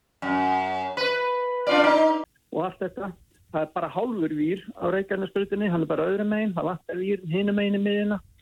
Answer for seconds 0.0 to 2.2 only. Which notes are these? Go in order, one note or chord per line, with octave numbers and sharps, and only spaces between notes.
F#2
B4
D4 F4 D5
D#4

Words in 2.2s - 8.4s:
og allt þetta það er bara hálfur vír á Reykjanesbrutinni, hann er bara öðrum megin, það vantar vír hinum megin í miðina.